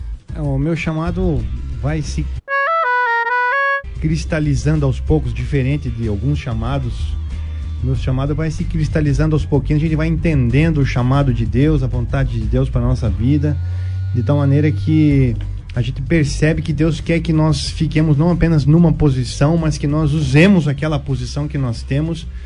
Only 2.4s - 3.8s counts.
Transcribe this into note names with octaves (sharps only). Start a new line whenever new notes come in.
C#5
E5
B4
A#4
A#4
B4
C#5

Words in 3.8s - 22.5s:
cristalizando aos poucos, diferente de alguns chamados. Meu chamado vai se cristalizando aos pouquinhos, a gente vai entendendo o chamado de Deus, a vontade de Deus para nossa vida, de tal maneira que a gente percebe que Deus quer que nós fiquemos não apenas numa posição, mas que nós usemos aquela posição que nós temos